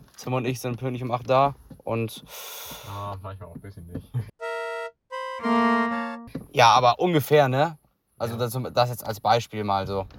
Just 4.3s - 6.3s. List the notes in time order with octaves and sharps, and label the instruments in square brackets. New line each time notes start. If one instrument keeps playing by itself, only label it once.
[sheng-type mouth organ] A#4 E5
C5 B5
[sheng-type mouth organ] A3 A#4 C6 [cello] A#3
[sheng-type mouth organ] C#5 F5 A5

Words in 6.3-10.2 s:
ja, aber ungefähr, ne? Also das, das jetzt als Beispiel mal so.